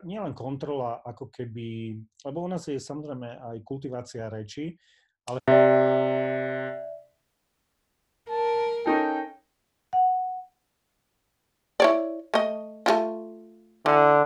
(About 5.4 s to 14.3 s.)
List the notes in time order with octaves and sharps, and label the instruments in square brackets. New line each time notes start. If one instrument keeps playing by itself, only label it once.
[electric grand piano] C3 [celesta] D5 E5
[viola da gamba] A#4 [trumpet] A5
[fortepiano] C#4 D#4 A4 [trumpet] G5
[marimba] F#5
[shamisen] E4 C#5 D5
A3 D#5
A3 E4 F4
[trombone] D3 [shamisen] E3